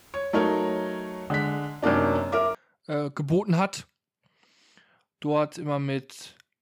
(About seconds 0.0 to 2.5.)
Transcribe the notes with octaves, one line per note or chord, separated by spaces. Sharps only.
C#5
F#3 A3 D#4 A#4 C#5
D3 G#3 B6
F#2 C3 A#3 D4 D#4
A#4 E5 D6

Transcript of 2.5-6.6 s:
äh, geboten hat. Dort immer mit